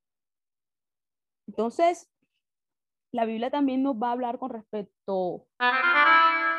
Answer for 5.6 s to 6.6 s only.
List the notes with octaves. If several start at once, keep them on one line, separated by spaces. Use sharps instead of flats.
B3
C4
F4
D4
E4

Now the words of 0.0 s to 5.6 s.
Entonces, la Biblia también nos va a hablar con respecto